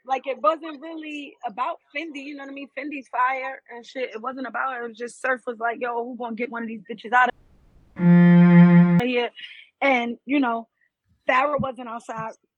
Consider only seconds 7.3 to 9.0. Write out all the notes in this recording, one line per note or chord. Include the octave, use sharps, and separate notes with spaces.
F3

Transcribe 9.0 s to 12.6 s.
of here? And you know, Farrah wasn't outside.